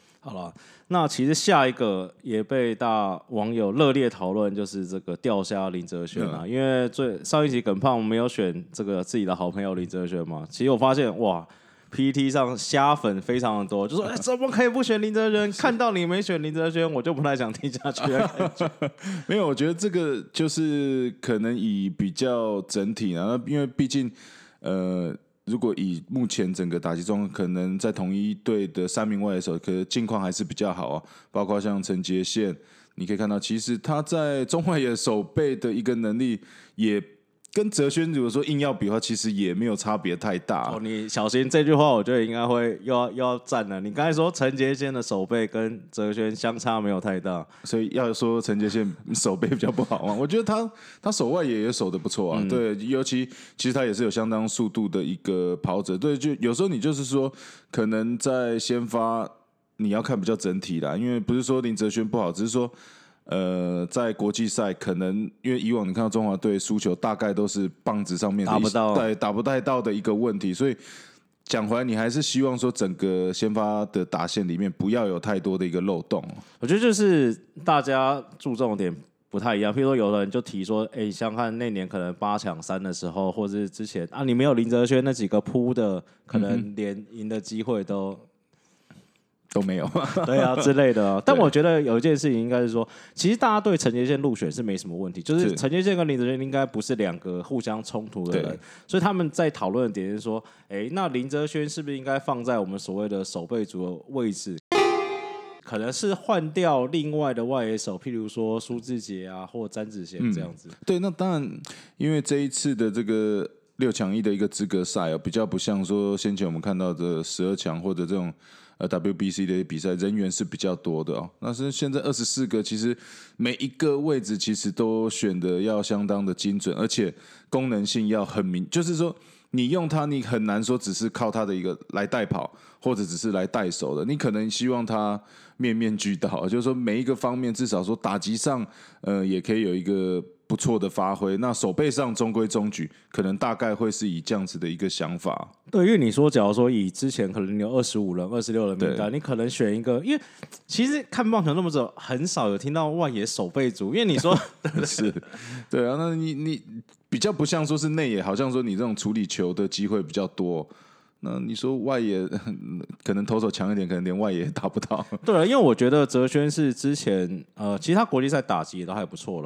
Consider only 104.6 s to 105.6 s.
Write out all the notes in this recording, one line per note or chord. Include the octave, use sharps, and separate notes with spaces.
F4 G4 G#4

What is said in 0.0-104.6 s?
好了，那其实下一个也被大网友热烈讨论，就是这个钓虾林哲轩啊。因为最上一集耿胖没有选这个自己的好朋友林哲轩嘛，其实我发现哇，PPT 上虾粉非常的多，就说 哎、怎么可以不选林哲轩？看到你没选林哲轩，我就不太想听下去了。没有，我觉得这个就是可能以比较整体啊，那因为毕竟呃，如果以目前整个打击中，可能在同一队的三名外野手，可能近况还是比较好啊，包括像陈杰宪，你可以看到，其实他在中外野手背的一个能力也。跟哲轩如果说硬要比的话，其实也没有差别太大。哦，你小心这句话，我觉得应该会又要又要站了。你刚才说陈杰宪的手背跟哲轩相差没有太大，所以要说陈杰宪手背比较不好嘛，我觉得他他手腕也也守的不错啊，对，尤其其实他也是有相当速度的一个跑者，对，就有时候你就是说，可能在先发你要看比较整体啦，因为不是说林哲轩不好，只是说。呃，在国际赛可能因为以往你看到中华队输球，大概都是棒子上面打不到对，打不太到的一个问题，所以讲回来，你还是希望说整个先发的打线里面不要有太多的一个漏洞。我觉得就是大家注重点不太一样。譬如说，有的人就提说，哎、像看那年可能八强三的时候，或者是之前啊，你没有林哲轩那几个扑的，可能连赢的机会都都没有。对啊之类的啊。但我觉得有一件事情应该是说，其实大家对陈杰宪入选是没什么问题，就是是陈杰宪跟林哲轩应该不是两个互相冲突的人，所以他们在讨论的点是说，哎，那林哲轩是不是应该放在我们所谓的守备组的位置？